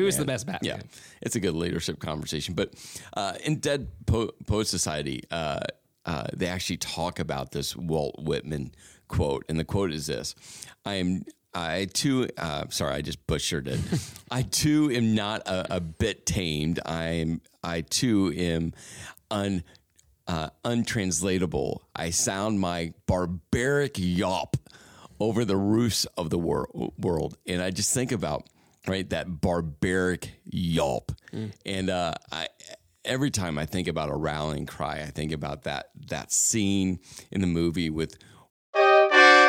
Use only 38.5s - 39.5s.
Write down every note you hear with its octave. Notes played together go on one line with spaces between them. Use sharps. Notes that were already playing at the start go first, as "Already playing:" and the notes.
G4 C#5 D#5
D4 F#4 C5 D5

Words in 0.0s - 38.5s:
Who's the best Batman? Yeah, it's a good leadership conversation. But uh, in Dead po- Poet Society, uh, uh, they actually talk about this Walt Whitman quote, and the quote is this: "I am." I too, uh, sorry, I just butchered it. I too am not a, a bit tamed. I am, I too am un, uh, untranslatable. I sound my barbaric yawp over the roofs of the wor- world. And I just think about, right, that barbaric yawp. And uh, I, every time I think about a rallying cry, I think about that, that scene in the movie with